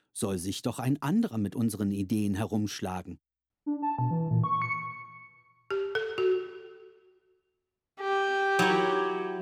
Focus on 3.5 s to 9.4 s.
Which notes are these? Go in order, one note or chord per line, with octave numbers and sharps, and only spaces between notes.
D4
A5
B2
E3
A#2
C#6
C#7
G4
A4
F#4
G4
F#3 E4 C#5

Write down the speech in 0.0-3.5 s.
Soll sich doch ein anderer mit unseren Ideen herumschlagen.